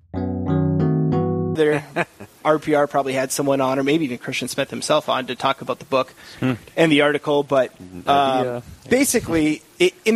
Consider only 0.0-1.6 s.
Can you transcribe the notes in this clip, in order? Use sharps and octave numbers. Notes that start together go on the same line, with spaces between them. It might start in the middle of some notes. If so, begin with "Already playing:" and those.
F#2 F#3 B3
F#2 D#3 F#3
D#3 A3 C4 F#4
G2 E3 B3 F#4